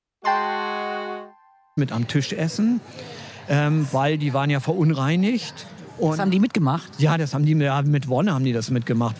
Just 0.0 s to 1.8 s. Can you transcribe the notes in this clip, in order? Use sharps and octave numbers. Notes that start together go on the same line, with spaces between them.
G#3 F#4 G5 A5 C6